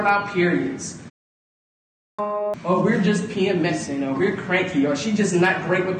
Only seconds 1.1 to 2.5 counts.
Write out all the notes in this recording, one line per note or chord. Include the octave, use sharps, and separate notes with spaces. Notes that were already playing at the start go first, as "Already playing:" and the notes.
G#3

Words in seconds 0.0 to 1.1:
on our periods,